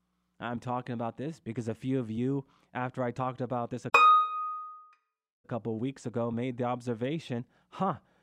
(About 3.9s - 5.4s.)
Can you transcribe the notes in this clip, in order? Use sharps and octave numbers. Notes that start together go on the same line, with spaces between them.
D#6